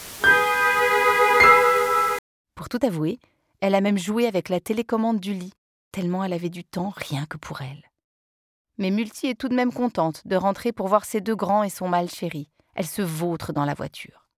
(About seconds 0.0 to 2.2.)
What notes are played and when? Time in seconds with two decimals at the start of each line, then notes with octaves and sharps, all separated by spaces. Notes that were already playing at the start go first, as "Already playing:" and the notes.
0.24 G#4 B4 G6
1.40 E6 C7